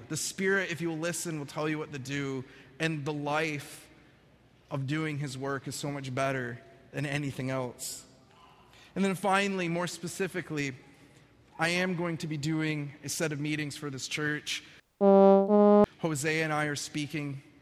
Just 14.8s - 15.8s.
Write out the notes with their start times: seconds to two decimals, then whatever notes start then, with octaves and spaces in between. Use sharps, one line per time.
15.01 G3
15.49 G#3